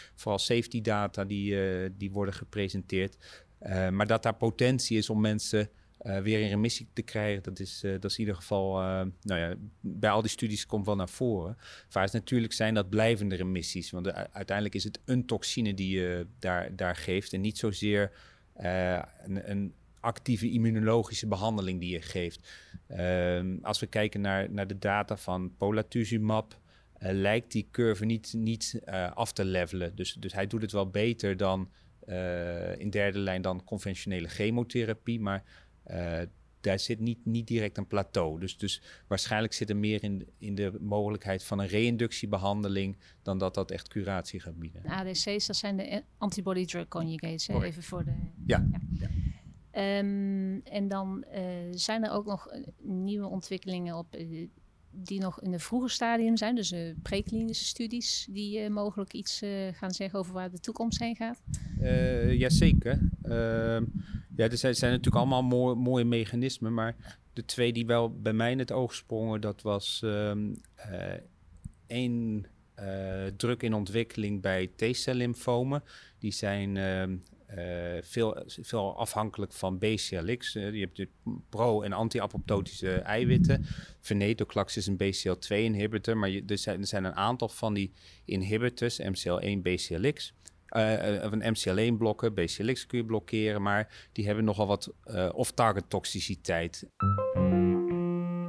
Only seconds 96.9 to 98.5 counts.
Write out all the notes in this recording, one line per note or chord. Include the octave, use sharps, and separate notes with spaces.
G2 E6
C5
C#2 F#2 F#3 C5
F4
F3